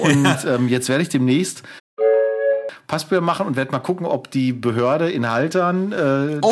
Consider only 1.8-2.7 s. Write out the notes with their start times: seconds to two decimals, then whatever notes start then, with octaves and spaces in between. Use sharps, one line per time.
1.98 A4 C#5 F#5
2.13 A#5
2.51 F5 G#5